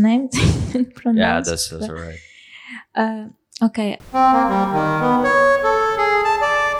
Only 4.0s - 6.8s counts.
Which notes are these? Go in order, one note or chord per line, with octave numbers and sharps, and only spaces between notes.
C4
A#3
G3
D#3
B3
C#5
A4
G#4
A5
D5